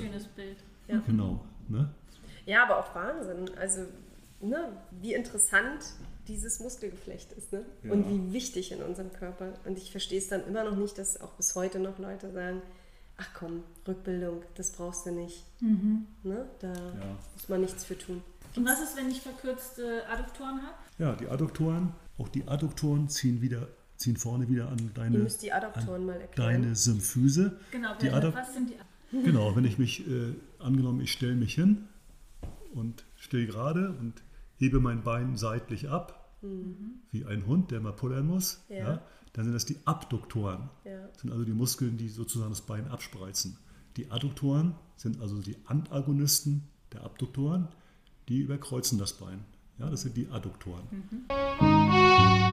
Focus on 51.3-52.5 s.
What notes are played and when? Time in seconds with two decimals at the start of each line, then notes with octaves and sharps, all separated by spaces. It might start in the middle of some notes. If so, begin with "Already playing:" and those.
Already playing: C#4
51.61 G#2 D#3 G#3 C#4 D#4
51.89 F#4
52.18 G#2 F#3 C#4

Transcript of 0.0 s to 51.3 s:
Schönes Bild. Genau. Ne? Ja, aber auch Wahnsinn. Also, ne, wie interessant dieses Muskelgeflecht ist ne? Ja. und wie wichtig in unserem Körper. Und ich verstehe es dann immer noch nicht, dass auch bis heute noch Leute sagen, ach komm, Rückbildung, das brauchst du nicht. Ne? Da Ja. muss man nichts für tun. Und was ist, wenn ich verkürzte Adduktoren habe? Ja, die Adduktoren, auch die Adduktoren ziehen wieder, ziehen vorne wieder an deine, die Adaptoren mal erklären. deine Symphyse. Genau, Die Adduk- was sind die Genau, wenn ich mich, äh, angenommen, ich stelle mich hin und stehe gerade und hebe mein Bein seitlich ab, wie ein Hund, der mal pullern muss, Ja. ja. dann sind das die Abduktoren. Ja. Das sind also die Muskeln, die sozusagen das Bein abspreizen. Die Adduktoren sind also die Antagonisten der Abduktoren, die überkreuzen das Bein. Ja, das sind die Adduktoren.